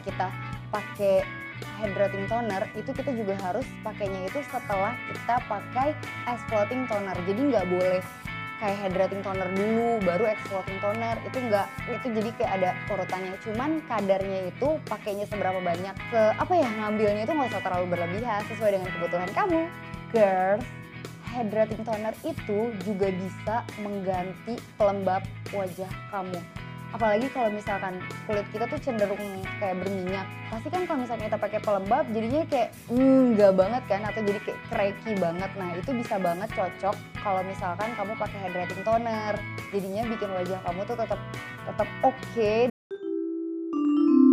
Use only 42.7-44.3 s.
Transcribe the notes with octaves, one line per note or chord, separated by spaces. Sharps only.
G4
E4
D4
D4
E4
C4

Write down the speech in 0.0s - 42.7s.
kita pakai hydrating toner itu kita juga harus pakainya itu setelah kita pakai exfoliating toner. Jadi nggak boleh kayak hydrating toner dulu baru exfoliating toner. Itu nggak itu jadi kayak ada urutannya. Cuman kadarnya itu pakainya seberapa banyak ke apa ya ngambilnya itu nggak usah terlalu berlebihan sesuai dengan kebutuhan kamu. Girls hydrating toner itu juga bisa mengganti pelembab wajah kamu apalagi kalau misalkan kulit kita tuh cenderung kayak berminyak. Pasti kan kalau misalnya kita pakai pelembab jadinya kayak enggak mm, banget kan atau jadi kayak cracky banget. Nah itu bisa banget cocok kalau misalkan kamu pakai hydrating toner. Jadinya bikin wajah kamu tuh tetap tetap oke okay